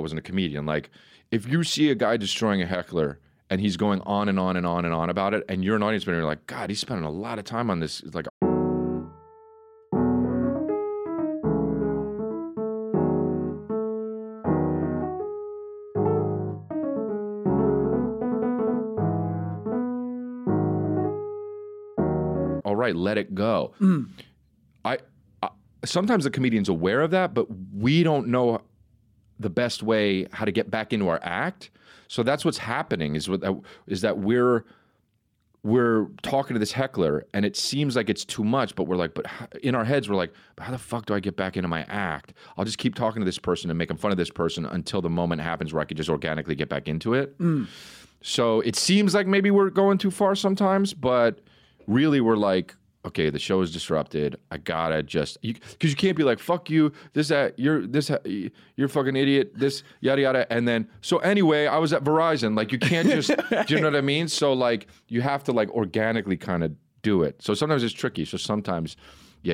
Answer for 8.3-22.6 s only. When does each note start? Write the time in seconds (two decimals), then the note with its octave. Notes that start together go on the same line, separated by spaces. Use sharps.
8.42 E2 D#3 F#3 A4
9.92 E2 B2 F#3 A4
10.24 B3
10.30 C#4
10.43 C#4
10.55 D#4
10.69 G#4
11.06 E4
11.18 D#4
11.43 C#2 C#3 E3 A3
11.81 G#3
12.19 A3
12.31 E4
12.57 A3
12.94 E2 D#3 F#3 G#3
13.69 A3
14.44 E2 D#3 F#3 B3
14.82 D#4
15.01 F#4
15.20 G#4
15.95 G#2 D#3 F#3 G#4
16.05 A4
16.16 G#4
16.70 D#4
16.83 C#4
16.96 A3
17.09 G#3
17.45 C#2 C#3 F#3
17.58 A3
17.65 G#3
17.84 A3
17.93 B3
18.03 A3
18.21 B3
18.32 A3
18.42 B3
18.59 A3
18.67 B3
18.73 A3
18.97 G#2 E3 G#3
19.66 A3
19.72 B3
20.47 G#2 D#3 F#3
20.84 D#4
20.97 F#4
21.04 G#4
21.98 D#2 D#3 F#3 D#4
22.35 C#4
22.46 C#4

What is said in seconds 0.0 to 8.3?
wasn't a comedian like if you see a guy destroying a heckler and he's going on and on and on and on about it and you're an audience member you're like god he's spending a lot of time on this it's like